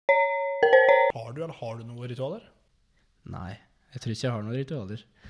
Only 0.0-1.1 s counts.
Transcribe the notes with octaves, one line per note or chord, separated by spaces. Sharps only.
C#5
A#4
C5
C#5